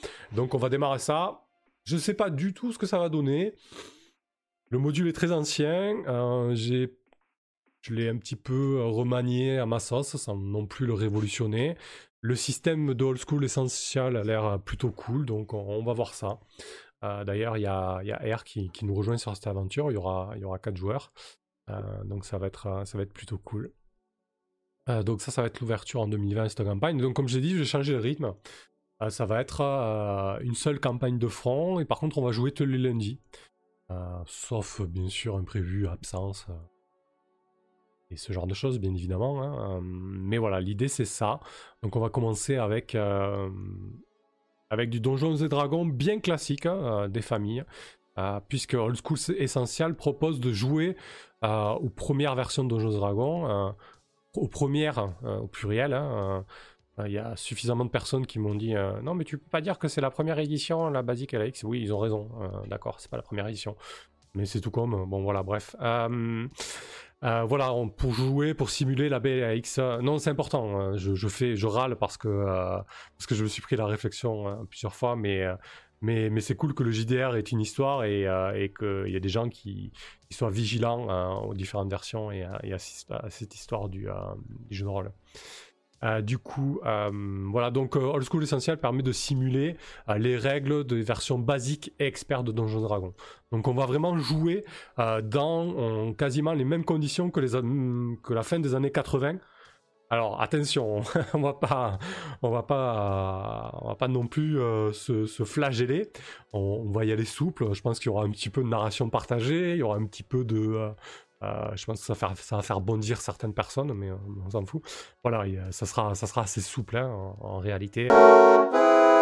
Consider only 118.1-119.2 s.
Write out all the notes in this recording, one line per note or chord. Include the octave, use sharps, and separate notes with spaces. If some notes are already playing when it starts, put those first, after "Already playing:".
Already playing: A3 C#4 F#4 A#4
C4 E4 G#4 B4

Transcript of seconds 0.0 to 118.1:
Donc on va démarrer ça. Je ne sais pas du tout ce que ça va donner. Le module est très ancien. Euh, j'ai, je l'ai un petit peu euh, remanié à ma sauce sans non plus le révolutionner. Le système de Old School Essential a l'air euh, plutôt cool, donc on, va voir ça. d'ailleurs, il y a, y R qui, nous rejoint sur cette aventure. Il y aura, y aura 4 joueurs. donc ça va, être, ça va être plutôt cool. donc ça, ça va être l'ouverture en 2020 cette campagne. Donc comme j'ai dit, je vais changer le rythme. Ça va être une seule campagne de front et par contre on va jouer tous les lundis. Euh, sauf bien sûr imprévu, absence euh, et ce genre de choses, bien évidemment. Hein, euh, mais voilà, l'idée c'est ça. Donc on va commencer avec, avec du Donjons et Dragons bien classique hein, des familles. puisque Old School Essential propose de jouer aux premières versions de Donjons Dragons, aux premières au pluriel, hein, euh, il y a suffisamment de personnes qui m'ont dit euh, non mais tu peux pas dire que c'est la première édition la basique LX oui ils ont raison. Euh, d'accord c'est pas la première édition. Mais c'est tout comme bon voilà bref. Voilà pour jouer pour simuler la BLX non c'est important je, fais je râle parce que parce que je me suis pris la réflexion plusieurs fois mais mais, mais c'est cool que le JDR est une histoire et, et qu'il y a des gens qui, soient vigilants aux différentes versions et, à, cette histoire du jeu de rôle. Euh, du coup, euh, voilà, donc euh, Old School Essential permet de simuler les règles des versions basiques et experts de Donjons Dragons. Donc on va vraiment jouer dans quasiment les mêmes conditions que, que la fin des années 80. Alors attention, on va pas, on va pas, on va pas non plus se, flageller. On, va y aller souple. Je pense qu'il y aura un petit peu de narration partagée, il y aura un petit peu de, euh, je pense que ça va, faire, bondir certaines personnes, mais euh, on s'en fout. Voilà, ça, sera, ça sera assez souple hein, en, réalité.